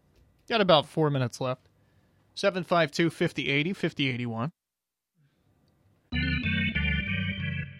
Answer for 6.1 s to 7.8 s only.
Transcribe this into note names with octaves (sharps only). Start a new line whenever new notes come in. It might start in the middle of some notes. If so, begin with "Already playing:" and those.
D#2 D3 F3 B3
C4
B3
F#2 D#3 F#3 A3
D2 D3 F3 G3
G2 D#3 F#3
F#2 C#3 E3